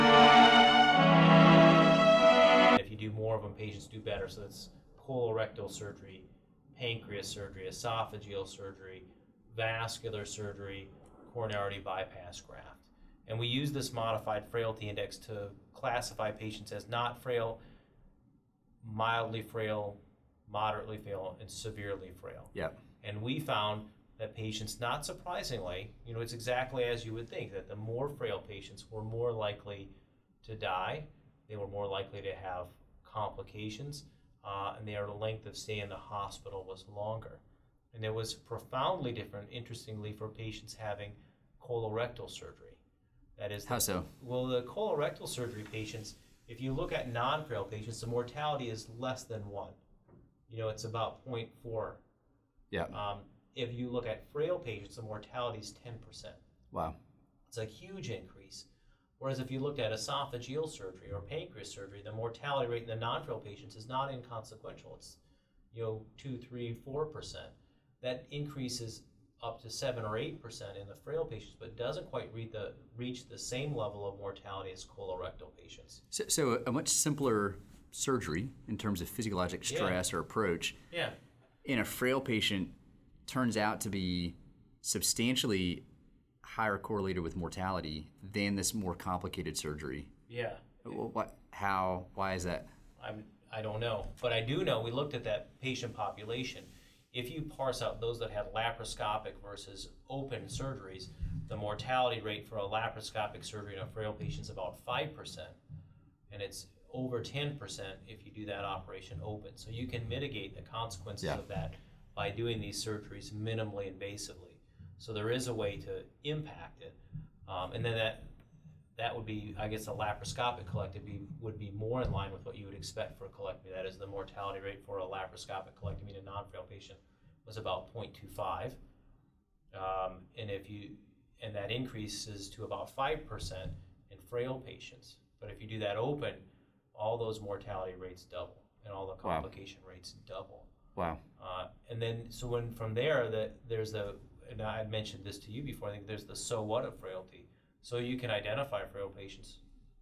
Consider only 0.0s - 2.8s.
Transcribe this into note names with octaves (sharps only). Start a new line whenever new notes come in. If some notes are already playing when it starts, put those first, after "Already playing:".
Already playing: D3 A#3 D4 F#5
E3 G3 A#3 C#4 E5
F#3 B3 D4